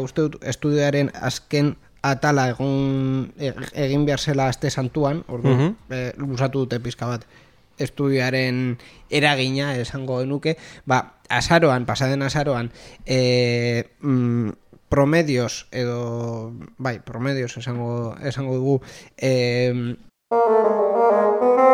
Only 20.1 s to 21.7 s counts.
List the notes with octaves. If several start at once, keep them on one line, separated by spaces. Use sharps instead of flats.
A#3
A3
G#3
G3
A#3
G#3
B3
C4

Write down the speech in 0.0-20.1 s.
uste dut estudioaren azken atala egon, e- egin behar zela aste santuan, ordu, Mhm. e, luzatu dute pizka bat estudioaren eragina esango genuke, ba, azaroan, pasaden azaroan, e, mm, promedios edo, bai, promedios esango, esango dugu, e,